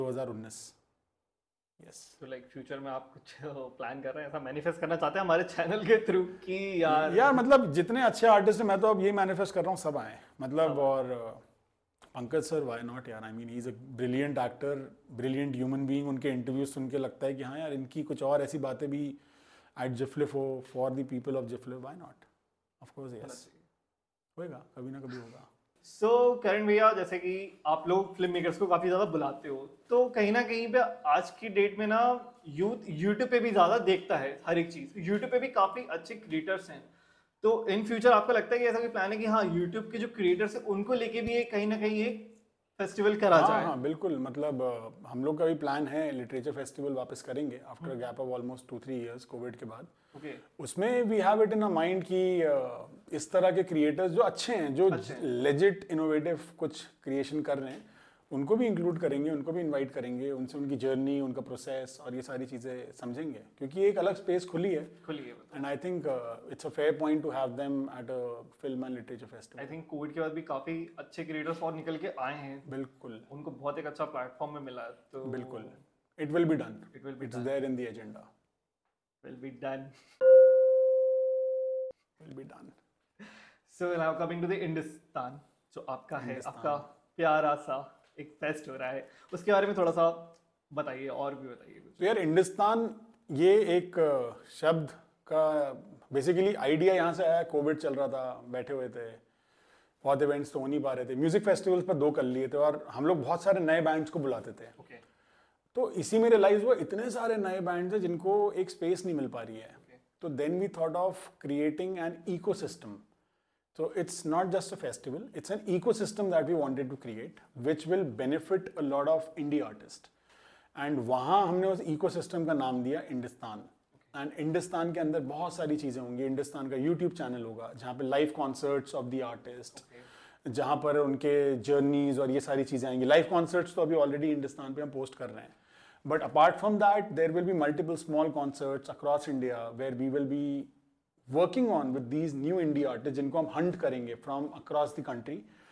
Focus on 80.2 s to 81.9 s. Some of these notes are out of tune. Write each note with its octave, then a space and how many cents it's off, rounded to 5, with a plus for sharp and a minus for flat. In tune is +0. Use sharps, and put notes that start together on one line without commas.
C5 -5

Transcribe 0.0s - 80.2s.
2019 यस तो लाइक फ्यूचर में आप कुछ प्लान कर रहे हैं? ऐसा मैनिफेस्ट करना चाहते हैं हमारे चैनल के थ्रू कि यार यार मतलब जितने अच्छे आर्टिस्ट हैं मैं तो अब यही मैनिफेस्ट कर रहा हूँ सब आए। मतलब और uh, Pankaj sir why not यार? I mean is a brilliant actor brilliant human being उनके इंटरव्यूज़ सुन के लगता है कि हाँ यार इनकी कुछ और ऐसी बातें भी एट जिफ्लिफ हो for the people of Jiflif why not of course yes होएगा कभी ना कभी होगा। सो so, करण भैया जैसे कि आप लोग फ़िल्म मेकर्स को काफ़ी ज़्यादा बुलाते हो तो कहीं ना कहीं पे आज की डेट में ना यूथ यूट्यूब पे भी ज़्यादा देखता है हर एक चीज़। यूट्यूब पे भी काफ़ी अच्छे क्रिएटर्स हैं। तो इन फ्यूचर आपको लगता है कि ऐसा कोई प्लान है कि हाँ यूट्यूब के जो क्रिएटर्स हैं उनको लेके भी एक कहीं ना कहीं एक फेस्टिवल करा हाँ जाए। हाँ बिल्कुल मतलब हम लोग का भी प्लान है लिटरेचर फेस्टिवल वापस करेंगे after gap of almost two three years covid के बाद। ओके उसमें we have it in a mind कि इस तरह के क्रिएटर्स जो अच्छे हैं जो लेजिट इनोवेटिव कुछ क्रिएशन कर रहे हैं उनको भी इंक्लूड करेंगे उनको भी इनवाइट करेंगे उनसे उनकी जर्नी उनका प्रोसेस और ये सारी चीज़ें समझेंगे। क्योंकि एक अलग स्पेस खुली है। खुलिए and I think it's a fair point to have them at a film and literature festival I think covid के बाद भी काफ़ी अच्छे क्रिएटर्स और निकल के आए हैं। बिल्कुल। उनको बहुत एक अच्छा प्लेटफॉर्म में मिला है तो बिल्कुल। It will be done It will be it's there in the agenda will be done